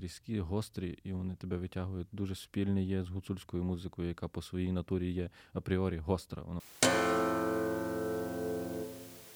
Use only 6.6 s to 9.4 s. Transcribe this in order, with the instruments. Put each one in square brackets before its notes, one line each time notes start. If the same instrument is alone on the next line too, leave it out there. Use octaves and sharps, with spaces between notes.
[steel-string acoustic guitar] F2 A2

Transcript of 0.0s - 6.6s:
різкі, гострі, і вони тебе витягують. Дуже спільне є з гуцульською музикою, яка по своїй натурі є апріорі гостра. Вона